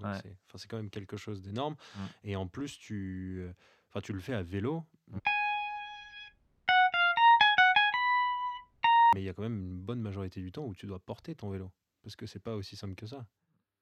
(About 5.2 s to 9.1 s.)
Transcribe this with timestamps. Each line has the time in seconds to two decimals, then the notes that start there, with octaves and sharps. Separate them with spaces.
5.27 G#5
6.69 F#5
6.94 F5
7.17 A#5
7.41 G#5
7.58 F#5
7.76 G#5
7.94 B5
8.84 A#5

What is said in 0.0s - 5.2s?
Donc ouais. c'est, enfin, c'est quand même quelque chose d'énorme. Mm. Et en plus, tu, euh, enfin, tu le fais à vélo, Mm.